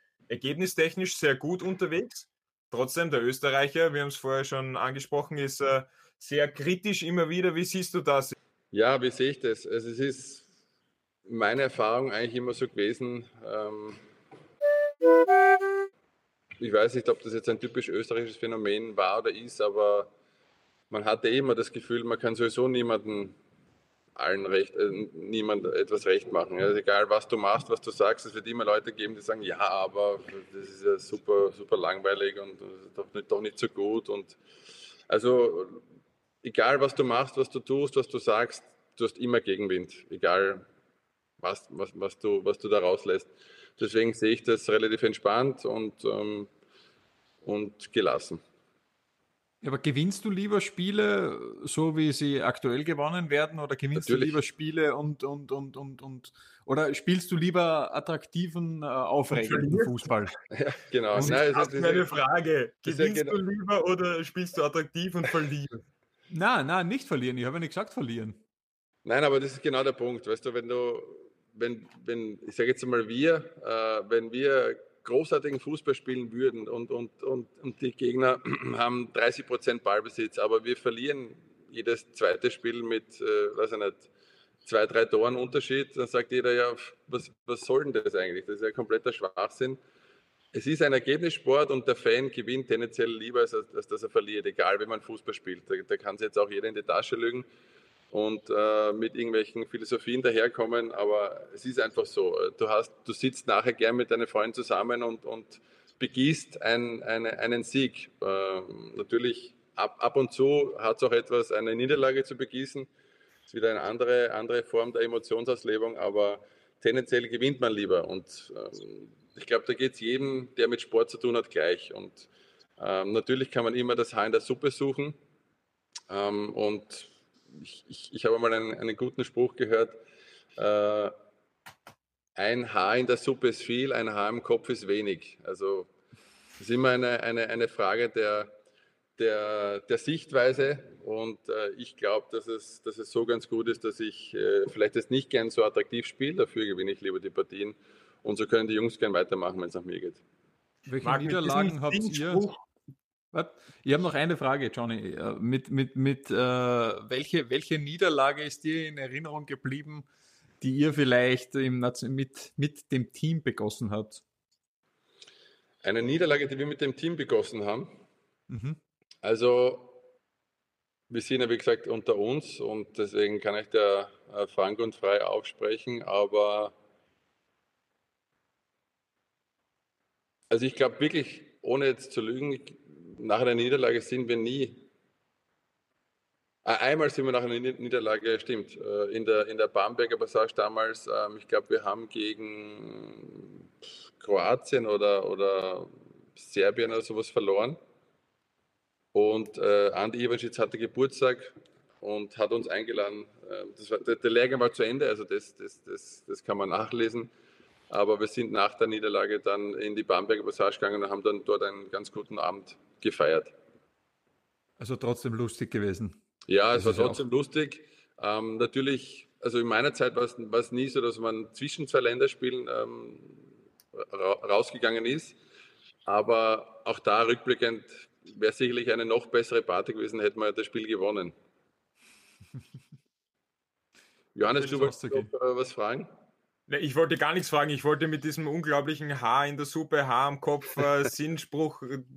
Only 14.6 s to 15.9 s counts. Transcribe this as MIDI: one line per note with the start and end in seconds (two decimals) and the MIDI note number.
14.62 14.86 74
15.02 15.22 64
15.02 15.22 71
15.26 15.54 67
15.26 15.54 78
15.60 15.81 67